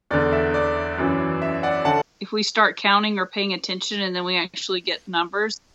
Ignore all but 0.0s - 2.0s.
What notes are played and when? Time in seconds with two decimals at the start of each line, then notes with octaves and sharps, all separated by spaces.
0.11 E2 D3 D5
0.32 E5
0.54 D5
0.98 F#2 E3
1.42 E5
1.63 D5 F#5
1.85 D3 F#5 A5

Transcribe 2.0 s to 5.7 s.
if we start counting or paying attention, and then we actually get numbers,